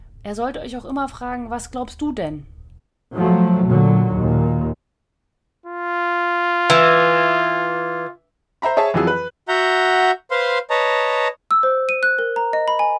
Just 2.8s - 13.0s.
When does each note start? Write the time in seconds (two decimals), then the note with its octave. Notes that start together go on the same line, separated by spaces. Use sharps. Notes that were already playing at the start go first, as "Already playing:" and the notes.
3.15 F3 F#3 A3
3.68 A#2 D3 F#3
4.18 D#2 A#2
5.66 F4
6.70 E3
8.62 C5 E5 A#5 B5
8.77 G#4 C#5 E5 A5
8.94 F2 E3 F#3 F4 G#4 E6
9.07 B4
9.48 F#4 E5 F#5 A#5 G6
10.31 B4 C5 F5 C6
10.70 B4 C#5 D#5 A5 A#5
11.51 E6
11.63 C5
11.89 D#7
12.03 F#6
12.19 A#4
12.36 A#5
12.53 D#5
12.68 B5
12.79 G#5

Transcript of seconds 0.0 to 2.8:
er sollte euch auch immer fragen, was glaubst du denn?